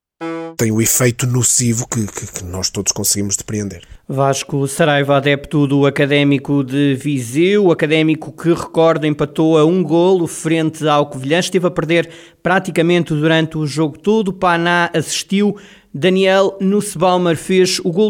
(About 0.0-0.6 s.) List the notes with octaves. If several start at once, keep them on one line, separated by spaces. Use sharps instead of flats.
E3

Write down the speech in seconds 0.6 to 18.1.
tem o efeito nocivo que, que, que, nós todos conseguimos depreender. Vasco Saraiva, adepto do Académico de Viseu, o Académico que, recorda, empatou a um golo frente ao Covilhã, esteve a perder praticamente durante o jogo todo, Paná assistiu, Daniel Nussbaumer fez o gol